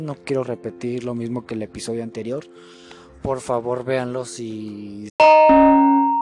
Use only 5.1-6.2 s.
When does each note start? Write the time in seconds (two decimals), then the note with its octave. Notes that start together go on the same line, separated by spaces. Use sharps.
5.20 D#5 A#5
5.49 C#4